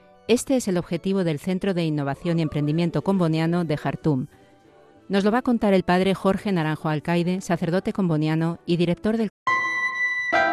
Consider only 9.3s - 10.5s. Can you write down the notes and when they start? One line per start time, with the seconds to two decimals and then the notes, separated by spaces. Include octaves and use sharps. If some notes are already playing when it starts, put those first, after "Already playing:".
9.47 C6 B6
9.93 B6
10.33 E4 F5 G5